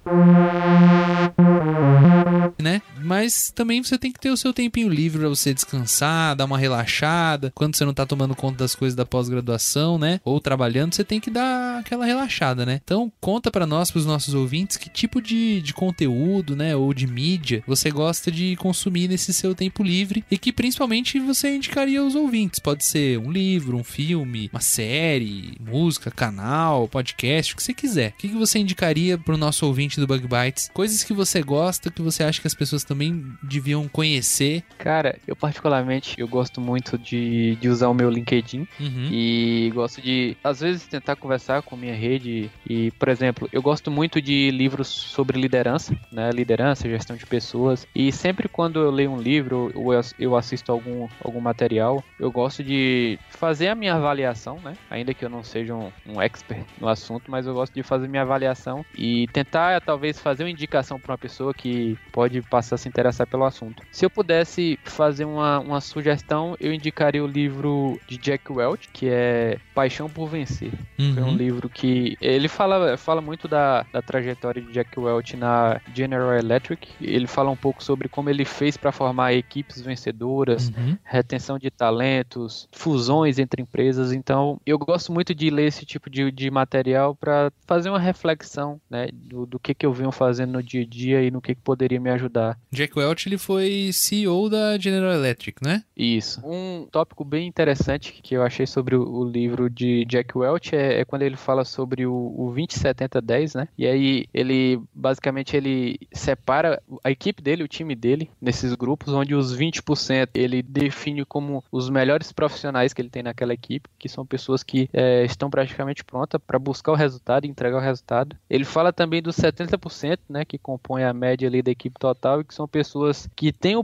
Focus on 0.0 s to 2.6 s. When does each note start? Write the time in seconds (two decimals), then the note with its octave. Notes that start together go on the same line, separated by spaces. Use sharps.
0.06 F3
1.39 F3
1.60 D#3
1.82 C#3
2.05 F3
2.26 F3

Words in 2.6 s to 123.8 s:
né? Mas também você tem que ter o seu tempinho livre pra você descansar, dar uma relaxada, quando você não tá tomando conta das coisas da pós-graduação, né? Ou trabalhando, você tem que dar aquela relaxada, né? Então, conta para nós, pros nossos ouvintes, que tipo de, de conteúdo, né, ou de mídia você gosta de consumir nesse seu tempo livre e que principalmente você indicaria aos ouvintes. Pode ser um livro, um filme, uma série, música, canal, podcast, o que você quiser. O que você indicaria pro nosso ouvinte do Bug Bites? Coisas que você gosta, que você acha que as pessoas também deviam conhecer. Cara, eu particularmente eu gosto muito de, de usar o meu LinkedIn Uhum. e gosto de às vezes tentar conversar com minha rede e, por exemplo, eu gosto muito de livros sobre liderança, né? Liderança, gestão de pessoas e sempre quando eu leio um livro ou eu assisto algum algum material, eu gosto de fazer a minha avaliação, né? Ainda que eu não seja um, um expert no assunto, mas eu gosto de fazer minha avaliação e tentar talvez fazer uma indicação para uma pessoa que pode passar a se interessar pelo assunto. Se eu pudesse fazer uma, uma sugestão, eu indicaria o livro de Jack Welch, que é Paixão por Vencer. Foi um Uhum. livro que ele fala, fala muito da, da trajetória de Jack Welch na General Electric. Ele fala um pouco sobre como ele fez para formar equipes vencedoras, Uhum. retenção de talentos, fusões entre empresas. Então, eu gosto muito de ler esse tipo de, de material para fazer uma reflexão né, do, do que, que eu venho fazendo no dia a dia e no que, que poderia me ajudar. Jack Welch, ele foi CEO da General Electric, né? Isso. Um tópico bem interessante que eu achei sobre o, o livro de Jack Welch é, é quando ele fala sobre o, o 20-70-10, né? E aí ele, basicamente, ele separa a equipe dele, o time dele, nesses grupos, onde os 20% ele define como os melhores profissionais que ele tem naquela equipe, que são pessoas que é, estão praticamente prontas para buscar o resultado e entregar o resultado. Ele fala também dos 70%, né? Que compõe a média ali da equipe total e que são pessoas que têm o